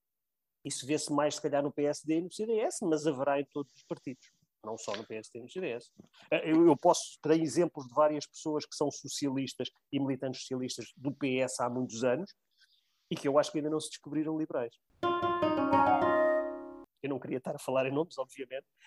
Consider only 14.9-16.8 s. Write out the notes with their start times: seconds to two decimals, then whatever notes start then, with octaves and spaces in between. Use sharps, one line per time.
15.03 F4
15.22 F4
15.42 D#4
15.57 C#4
15.71 C#4 A#5
15.79 G#5
15.86 D#4 F#5
15.94 F5
16.01 F4 D#5